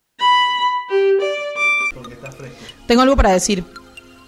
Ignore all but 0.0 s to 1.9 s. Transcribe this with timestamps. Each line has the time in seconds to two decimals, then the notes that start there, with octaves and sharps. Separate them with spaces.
0.20 B5
0.90 G4
1.21 D5
1.57 D6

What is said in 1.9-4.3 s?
porque está fresco. Tengo algo para decir.